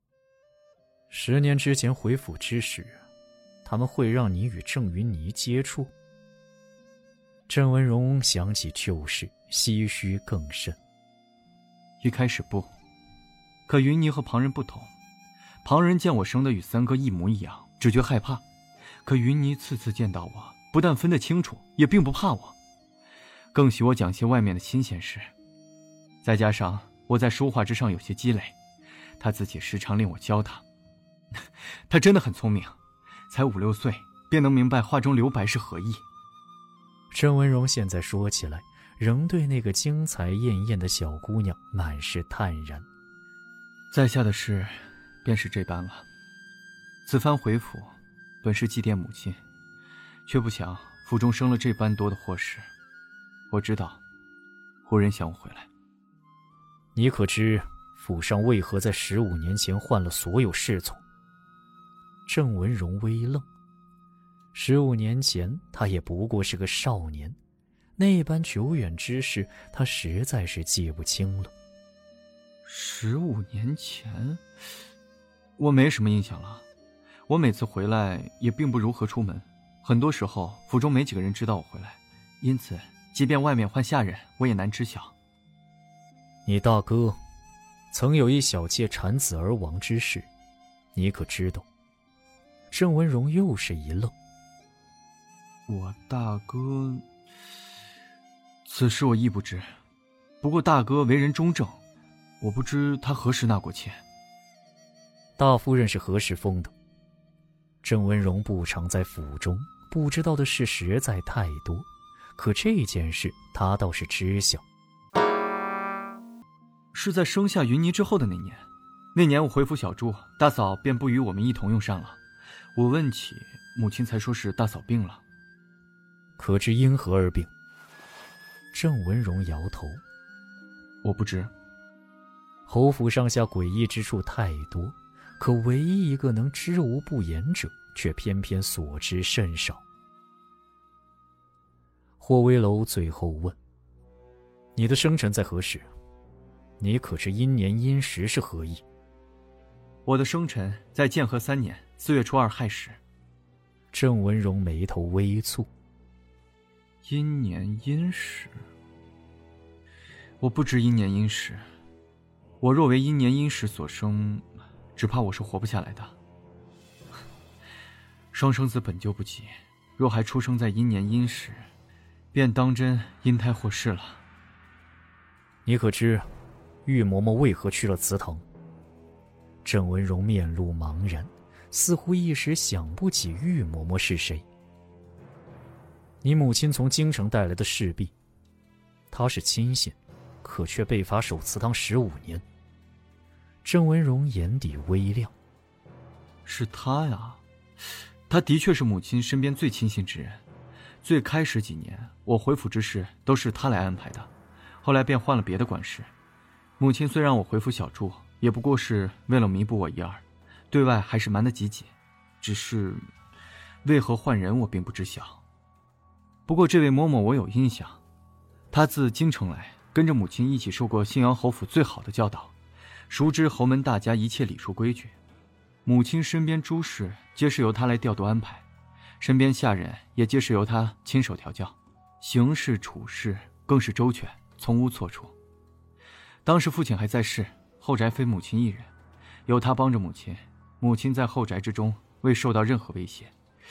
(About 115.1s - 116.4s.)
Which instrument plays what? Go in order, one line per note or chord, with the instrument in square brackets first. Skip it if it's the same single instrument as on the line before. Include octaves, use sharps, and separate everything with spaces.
[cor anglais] G3 [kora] A#3 E4 C#5 [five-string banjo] D#4 F#4 [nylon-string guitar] G#4 F#5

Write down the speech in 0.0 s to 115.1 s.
十年之前回府之时，他们会让你与郑云霓接触。郑文荣想起旧事，唏嘘更甚。一开始不，可云霓和旁人不同，旁人见我生的与三哥一模一样，只觉害怕；可云霓次次见到我，不但分得清楚，也并不怕我，更许我讲些外面的新鲜事。再加上我在书画之上有些积累，他自己时常令我教他。他真的很聪明，才五六岁便能明白画中留白是何意。郑文荣现在说起来，仍对那个精彩艳艳的小姑娘满是坦然。在下的事，便是这般了。此番回府，本是祭奠母亲，却不想府中生了这般多的祸事。我知道，无人想我回来。你可知府上为何在十五年前换了所有侍从？郑文荣微愣。十五年前，他也不过是个少年，那般久远之事，他实在是记不清了。十五年前，我没什么印象了。我每次回来也并不如何出门，很多时候府中没几个人知道我回来，因此即便外面换下人，我也难知晓。你大哥曾有一小妾产子而亡之事，你可知道？郑文荣又是一愣。我大哥，此事我亦不知。不过大哥为人忠正，我不知他何时纳过妾。大夫人是何时封的？郑文荣不常在府中，不知道的事实在太多。可这件事他倒是知晓，